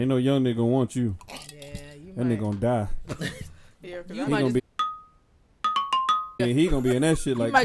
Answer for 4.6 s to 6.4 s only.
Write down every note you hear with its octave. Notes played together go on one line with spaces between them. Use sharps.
D#6
D#6
C#6
C6
D#6